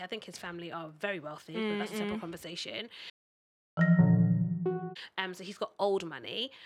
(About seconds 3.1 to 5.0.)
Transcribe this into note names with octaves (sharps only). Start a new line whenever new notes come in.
E3 F3 A#6
A#2 D3 F#3
F#4